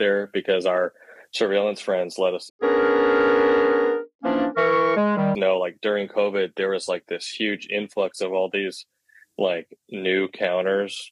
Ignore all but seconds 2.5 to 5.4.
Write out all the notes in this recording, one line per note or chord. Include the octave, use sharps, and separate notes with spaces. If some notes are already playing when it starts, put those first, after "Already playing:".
B3 C#4 D4 G#4 A#4
E3 F3 A#3 C#4 D4
E3 A#4 C#6
G#3
D#3 G3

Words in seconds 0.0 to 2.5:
there because our surveillance friends let us